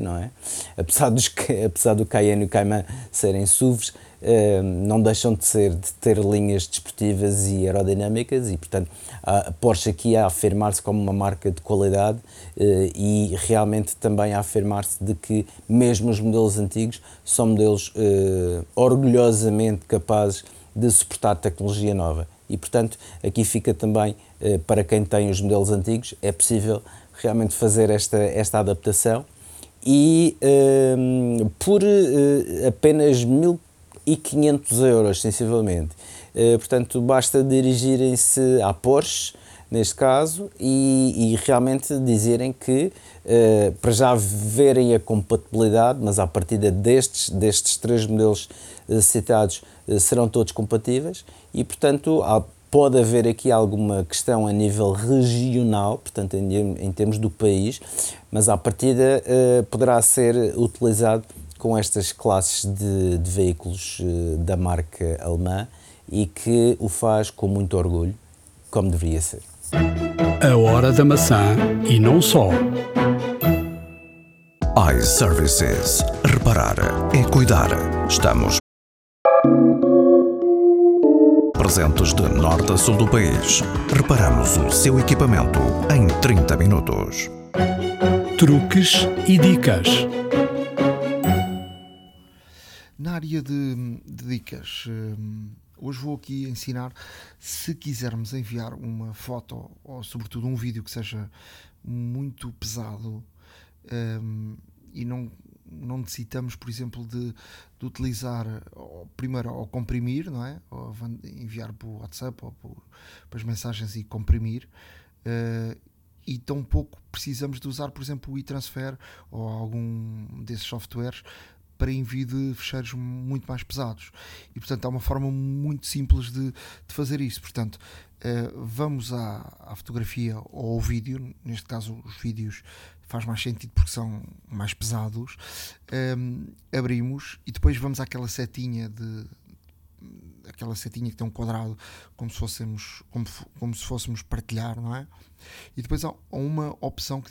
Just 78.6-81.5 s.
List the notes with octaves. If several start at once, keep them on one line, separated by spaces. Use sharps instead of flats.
C5 C#5 E5 G#5 D6
C#3 B3 C#4 E4
C4 F4 C#5
F4
D4 D#4 A4